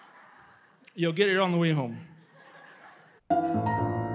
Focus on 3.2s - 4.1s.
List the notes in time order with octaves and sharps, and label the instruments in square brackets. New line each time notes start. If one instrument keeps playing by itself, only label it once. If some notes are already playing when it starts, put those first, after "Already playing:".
[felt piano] E3 F5
A2
A#5
A#1